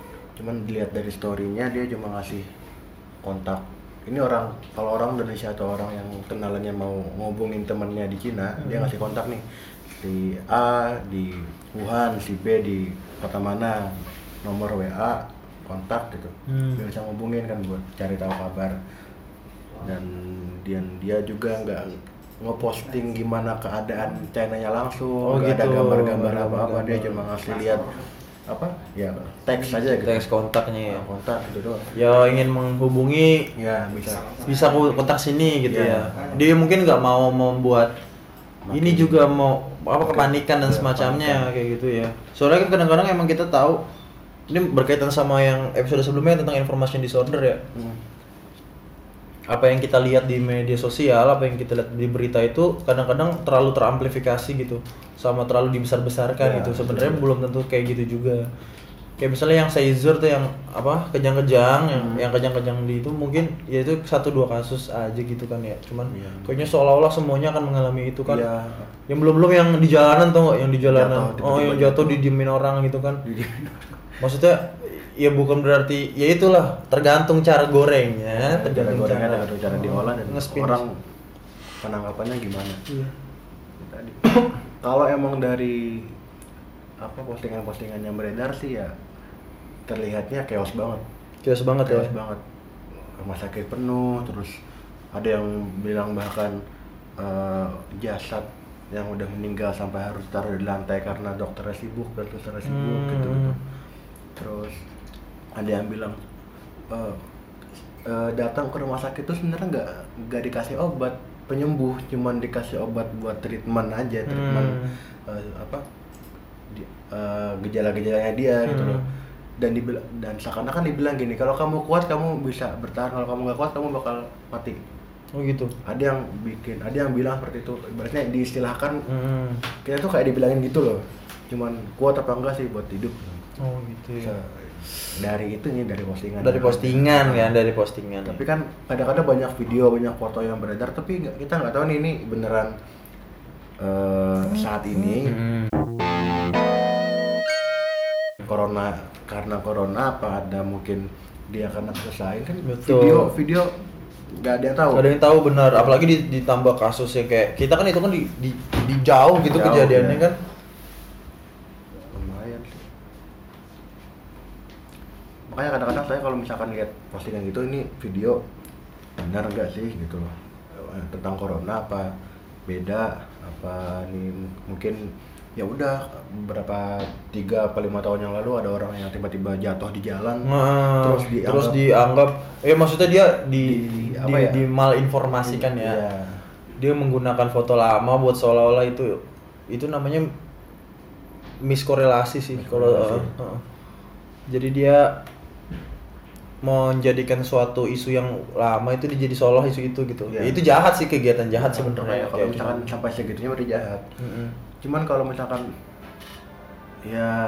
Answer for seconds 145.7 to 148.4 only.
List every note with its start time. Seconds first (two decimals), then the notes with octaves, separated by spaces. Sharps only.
145.72 D#2 G#2 D3
145.87 A#2
146.00 F2 A4
146.54 F3 A3 B3 D#5
147.46 F6 G6 C#7